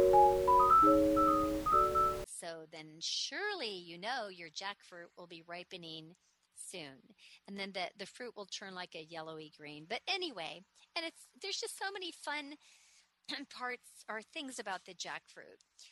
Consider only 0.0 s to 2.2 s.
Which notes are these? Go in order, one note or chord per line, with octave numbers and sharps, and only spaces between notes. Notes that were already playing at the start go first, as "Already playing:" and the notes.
Already playing: F#4 A#4 C#5
G#5
B5
D#6
E6
D#4 G#4 C#5
E6
D#6
D#6
F#4 A4 D5 E6
E6